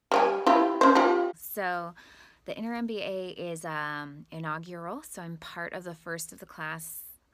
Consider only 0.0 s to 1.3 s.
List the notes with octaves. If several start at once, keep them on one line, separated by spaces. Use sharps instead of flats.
G3 C#5 G#5
E4 F4 G4
C#4 C5
F4 G4